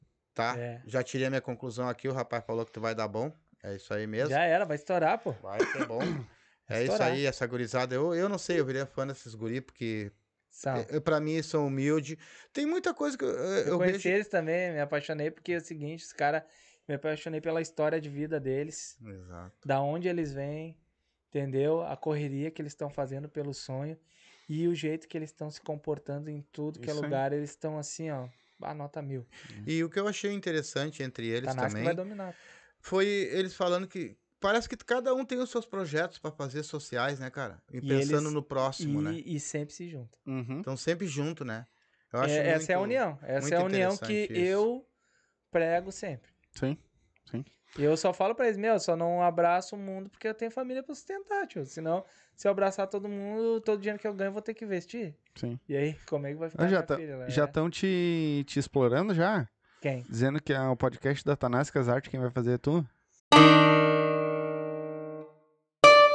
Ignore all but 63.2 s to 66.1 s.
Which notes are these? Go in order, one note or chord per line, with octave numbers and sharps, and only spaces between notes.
D#3 D4
D5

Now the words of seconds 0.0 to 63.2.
Tá? É. Já tirei a minha conclusão aqui, o rapaz falou que tu vai dar bom. É isso aí mesmo. Já era, vai estourar, pô. Vai ser bom. É isso aí, essa gurizada. Eu, eu não sei, eu virei fã desses guri, porque pra mim são humildes. Tem muita coisa que eu, eu, Eu, eu conheci vejo. eles também, me apaixonei porque é o seguinte, os caras, me apaixonei pela história de vida deles, Exato. da onde eles vêm, entendeu? A correria que eles estão fazendo pelo sonho e o jeito que eles estão se comportando em tudo que é Isso aí. lugar, eles estão assim, ó, a nota mil. E o que eu achei interessante entre eles Tanasco também vai dominar. foi eles falando que parece que cada um tem os seus projetos pra fazer sociais, né, cara? E, E pensando eles- no próximo, e, né? e sempre se juntam. Uhum. Estão sempre junto, né? Acho É- essa é a muito- união, essa muito é a união que isso. eu prego sempre. Sim. Sim. E eu só falo pra eles, meu, só não abraço o mundo porque eu tenho família pra sustentar, tio. Senão, se eu abraçar todo mundo, todo dinheiro que eu ganho eu vou ter que investir. Sim. E aí, como é que vai ficar Ah, já minha tá- filha? né? já estão te, te explorando já? Quem? Dizendo que é o podcast da Tanascas Arte quem vai fazer é tu?